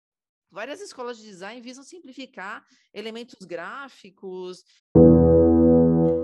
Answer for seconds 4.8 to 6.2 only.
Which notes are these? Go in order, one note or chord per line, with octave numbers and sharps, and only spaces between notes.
E2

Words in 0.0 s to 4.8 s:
Várias escolas de design visam simplificar elementos gráficos